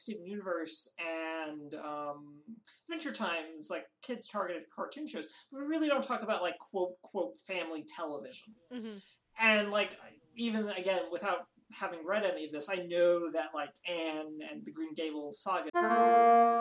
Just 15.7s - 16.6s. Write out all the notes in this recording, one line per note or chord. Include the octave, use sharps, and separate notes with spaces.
F4
A3
A#3